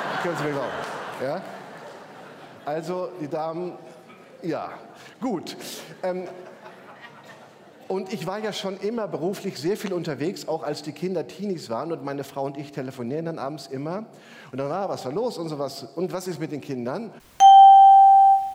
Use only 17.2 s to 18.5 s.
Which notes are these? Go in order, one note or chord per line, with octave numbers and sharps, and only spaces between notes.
G5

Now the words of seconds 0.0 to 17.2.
können Sie mir glauben. Ja? Also, die Damen, ja, gut. Ähm, und ich war ja schon immer beruflich sehr viel unterwegs, auch als die Kinder Teenies waren und meine Frau und ich telefonieren dann abends immer. Und dann, ah, was war los und sowas. Und was ist mit den Kindern?